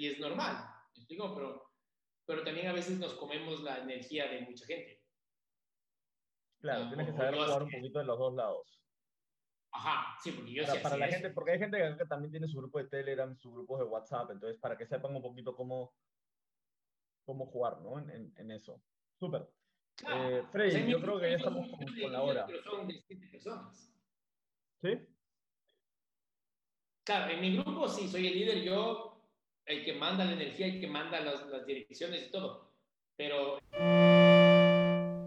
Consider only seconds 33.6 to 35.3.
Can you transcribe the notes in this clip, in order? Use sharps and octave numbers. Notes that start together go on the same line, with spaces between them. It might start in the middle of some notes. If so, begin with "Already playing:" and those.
F3 D5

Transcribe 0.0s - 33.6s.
y es normal. ¿Me explico? Pero, pero también a veces nos comemos la energía de mucha gente. Claro, tienes que saber jugar un poquito de los dos lados. Ajá, sí, porque yo para, sí para la eso. gente, porque hay gente que también tiene su grupo de Telegram, sus grupos de WhatsApp, entonces para que sepan un poquito cómo, cómo jugar, ¿no? En, en- en eso. Súper. Claro. Eh, Freddy, O sea, mi yo creo que ya estamos con, con la hora. Pero son de siete personas. ¿Sí? Claro, en mi grupo sí, soy el líder, yo, el que manda la energía, el que manda las, las direcciones y todo. Pero